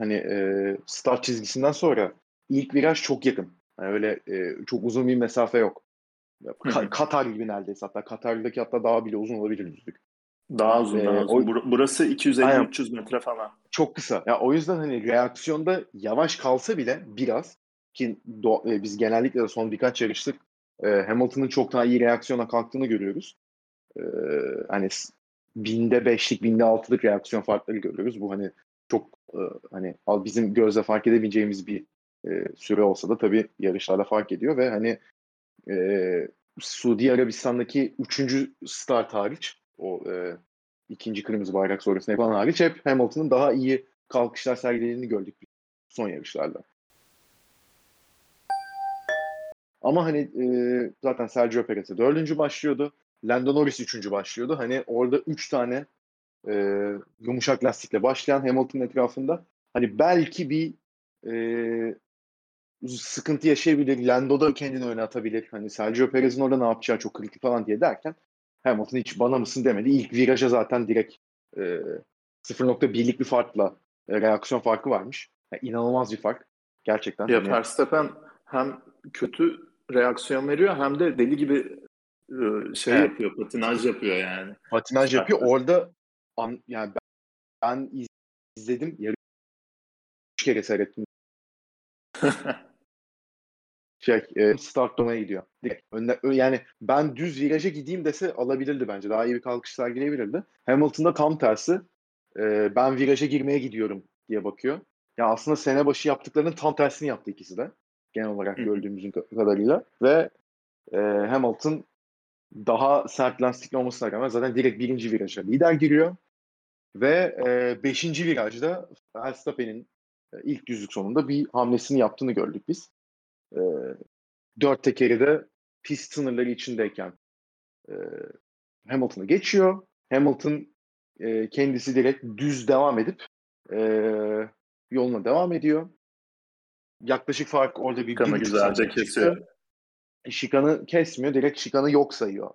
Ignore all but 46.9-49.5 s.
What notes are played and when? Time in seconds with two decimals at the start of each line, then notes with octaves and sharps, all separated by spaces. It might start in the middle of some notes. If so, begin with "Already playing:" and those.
48.50 G5
49.09 D#5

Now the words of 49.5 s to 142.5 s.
Ama hani e, zaten Sergio Perez'e dördüncü başlıyordu. Lando Norris üçüncü başlıyordu. Hani orada üç tane e, yumuşak lastikle başlayan Hamilton etrafında hani belki bir e, sıkıntı yaşayabilir. Lando da kendini oynatabilir. Hani Sergio Perez'in orada ne yapacağı çok kritik falan diye derken Hamilton hiç bana mısın demedi. İlk viraja zaten direkt e, 0.1'lik bir farkla e, reaksiyon farkı varmış. Yani inanılmaz bir fark. Gerçekten. Ya. Verstappen hem kötü reaksiyon veriyor hem de deli gibi e, şey evet. yapıyor, patinaj yapıyor yani. Patinaj yapıyor. Orada an, yani ben, ben izledim. Yarı üç kere seyrettim. şey, e, start donaya gidiyor. Önüne, yani ben düz viraja gideyim dese alabilirdi bence. Daha iyi bir kalkış sergileyebilirdi. Hamilton'da tam tersi. E, ben viraja girmeye gidiyorum diye bakıyor. Ya aslında sene başı yaptıklarının tam tersini yaptı ikisi de. Genel olarak gördüğümüzün kadarıyla. Ve e, Hamilton daha sert lastikli olmasına rağmen zaten direkt birinci viraja lider giriyor. Ve e, beşinci virajda Verstappen'in e, ilk düzlük sonunda bir hamlesini yaptığını gördük biz. E, dört tekeri de pist sınırları içindeyken e, Hamilton'ı geçiyor. Hamilton e, kendisi direkt düz devam edip e, yoluna devam ediyor. Yaklaşık fark orada bir Şikanı güzelce kesiyor. Şikanı kesmiyor. Direkt şikanı yok sayıyor.